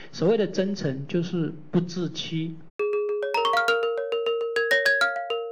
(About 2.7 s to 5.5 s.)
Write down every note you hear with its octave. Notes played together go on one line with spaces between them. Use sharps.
G#4
G#4
G#4
C#5
A#5
A#4
C#6
F5 F6
A#4 F6
A#4
C#5
A#4
A#4
A#4
A#4 G#6
C#5 A#6
C#5 G#6
F5 F6
F5
A#4